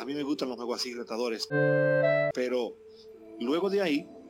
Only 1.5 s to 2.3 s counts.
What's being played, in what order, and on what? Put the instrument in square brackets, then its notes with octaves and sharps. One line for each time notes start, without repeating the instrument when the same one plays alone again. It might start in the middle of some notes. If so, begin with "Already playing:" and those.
Already playing: [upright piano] D3 [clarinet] C5
[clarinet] E5